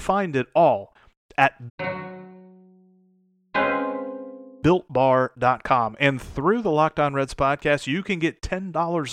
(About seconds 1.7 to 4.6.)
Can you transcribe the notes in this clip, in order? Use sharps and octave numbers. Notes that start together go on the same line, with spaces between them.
F#3 F#4
G#3 C4 C#4 B4 C5 F5